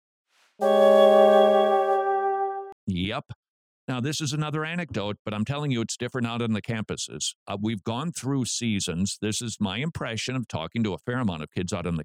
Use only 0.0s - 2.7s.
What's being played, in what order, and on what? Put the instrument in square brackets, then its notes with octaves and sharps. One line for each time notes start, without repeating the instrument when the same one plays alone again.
[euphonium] G#3 [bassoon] G4 [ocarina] C#5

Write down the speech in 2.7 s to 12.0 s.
Yep. Now, this is another anecdote, but I'm telling you, it's different out on the campuses. Uh, we've gone through seasons. This is my impression of talking to a fair amount of kids out on the